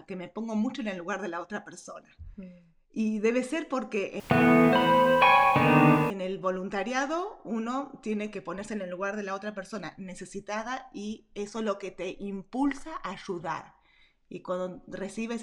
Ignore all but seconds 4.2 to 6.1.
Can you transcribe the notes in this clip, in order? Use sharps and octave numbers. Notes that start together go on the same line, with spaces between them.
E3 A3 B3
C5 B5
C#5 G5 G#5 C#6
D3 D#3 A#3 B3 D#4